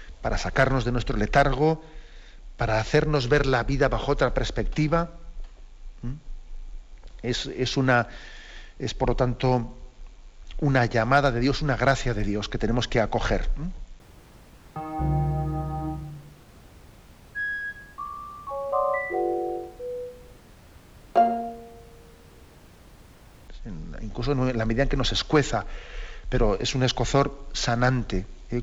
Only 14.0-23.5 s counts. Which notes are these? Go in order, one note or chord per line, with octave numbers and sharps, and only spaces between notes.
D#3
C2 D3 F3
G#6
C#6 D6
C#5 G#5 C#6
C#5 D5 F#5 C6 D6 D#6
B6
F4 G4 A4 B4 D5 F#5
B4
A#3 F5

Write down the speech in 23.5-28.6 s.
Incluso en la medida en que nos escueza, pero es un escozor sanante ¿eh?